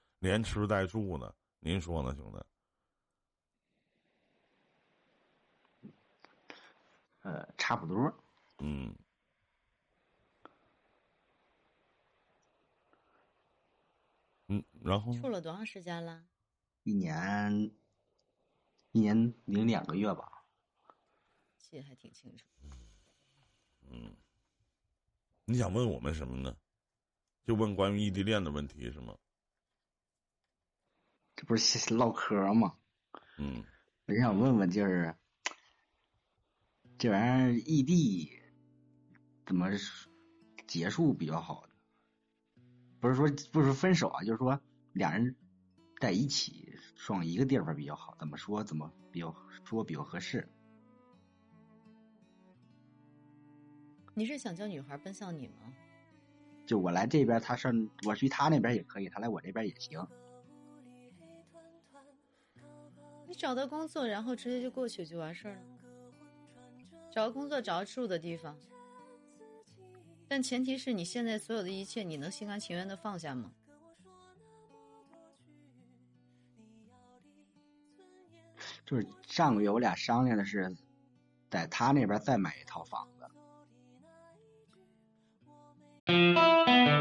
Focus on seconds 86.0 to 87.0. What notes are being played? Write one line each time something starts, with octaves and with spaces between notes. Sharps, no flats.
F3
E4
B3
D3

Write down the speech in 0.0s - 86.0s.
连吃带住呢，您说呢，兄弟？呃，差不多。嗯，嗯，然后处了多长时间了？一年，一年零两个月吧。记得还挺清楚。嗯你想问我们什么呢？就问关于异地恋的问题是吗？这不是唠嗑吗？嗯，我就想问问，就是这玩意儿异地怎么结束比较好呢？不是说不是分手啊，就是说俩人在一起爽一个地方比较好，怎么说怎么比较说比较合适？你是想叫女孩奔向你吗？就我来这边，他上我去他那边也可以，他来我这边也行。你找到工作，然后直接就过去就完事儿了。找个工作，找个住的地方，但前提是你现在所有的一切，你能心甘情愿的放下吗？就是上个月我俩商量的是，在他那边再买一套房子。